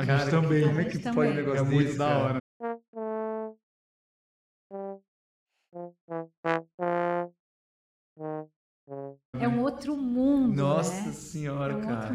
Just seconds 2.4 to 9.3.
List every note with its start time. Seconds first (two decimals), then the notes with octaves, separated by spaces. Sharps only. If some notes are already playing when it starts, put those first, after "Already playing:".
2.61 A#3
2.96 A3
4.71 G3
5.75 F3
6.10 E3
6.45 E3
6.80 F3
8.19 D#3
8.89 C#3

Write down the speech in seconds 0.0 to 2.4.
A gente também. Como é que pode um também. negócio É muito desse, da cara? hora.